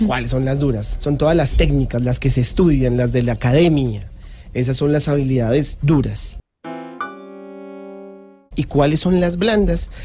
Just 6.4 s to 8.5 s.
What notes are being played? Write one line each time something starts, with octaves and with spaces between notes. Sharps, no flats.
E3 C4 F4
G3 C#4 D6 F#6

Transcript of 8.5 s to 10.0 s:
¿Y cuáles son las blandas?